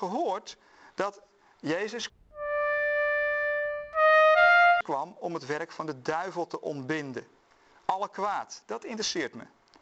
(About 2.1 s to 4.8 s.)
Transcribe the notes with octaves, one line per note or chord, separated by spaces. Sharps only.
D5
D#5
F5